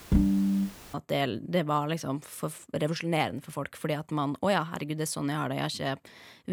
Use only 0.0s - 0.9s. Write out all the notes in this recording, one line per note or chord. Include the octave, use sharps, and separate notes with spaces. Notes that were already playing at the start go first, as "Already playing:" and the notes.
G3 D4